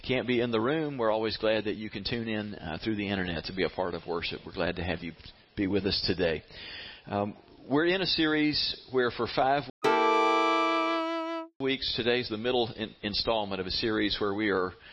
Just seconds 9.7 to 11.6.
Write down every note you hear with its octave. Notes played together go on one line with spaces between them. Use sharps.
A#3 E4 G4 A4 D6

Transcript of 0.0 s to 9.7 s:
you can't be in the room, we're always glad that you can tune in uh, through the internet to be a part of worship. We're glad to have you be with us today. Um, we're in a series where for five